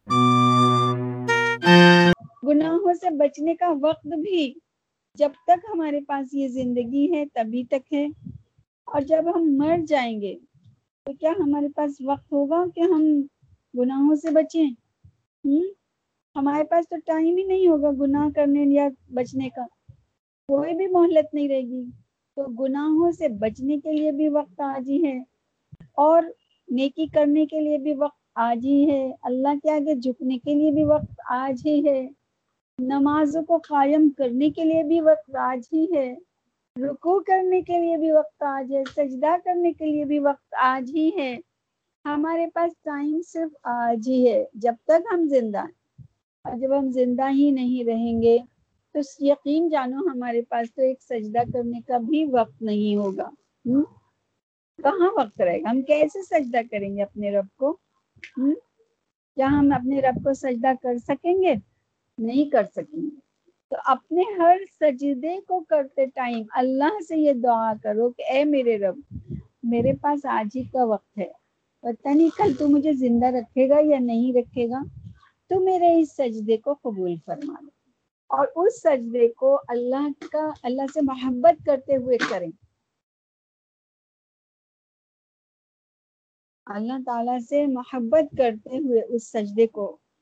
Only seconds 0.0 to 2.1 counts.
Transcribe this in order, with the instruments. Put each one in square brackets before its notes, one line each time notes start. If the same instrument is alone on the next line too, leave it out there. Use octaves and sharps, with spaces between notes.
[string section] B2 [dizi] D6
[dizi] A#4
[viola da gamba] F3 [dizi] A5 [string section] G6 A#6